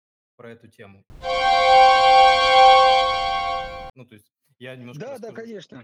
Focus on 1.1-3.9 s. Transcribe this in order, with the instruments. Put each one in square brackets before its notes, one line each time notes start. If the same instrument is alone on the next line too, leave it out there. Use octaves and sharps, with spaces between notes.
[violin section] C5 F5 G5 C#6